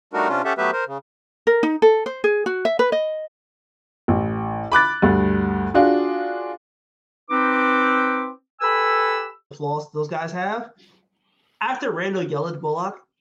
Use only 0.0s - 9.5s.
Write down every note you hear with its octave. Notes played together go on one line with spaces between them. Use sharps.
G3 A3 D4 D#4 F#4 A#4
C3 C#4 D4 F4
C#4 G4 A4 E5 F#5
F#3 A3 B3 G4 B4 E5
A#4 C5
C#3
A#4
D#4
A4
C5
G#4
F#4
E5
B4
D#5
A1
B5 D6 F#6 A6
D2 G2
D4 F4 F#4 G#4
C4 D#4 B4 D6
G4 A4 B4 G#5 B5 E6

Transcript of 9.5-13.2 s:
flaws those guys have, after Randle yelled at Bullock,